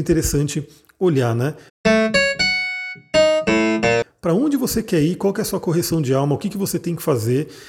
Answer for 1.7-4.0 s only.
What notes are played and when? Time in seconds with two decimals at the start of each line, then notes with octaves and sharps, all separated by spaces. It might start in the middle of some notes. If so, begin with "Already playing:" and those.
1.85 A3
2.14 C#5
2.39 F#5
3.14 D#4
3.47 A2
3.83 A#2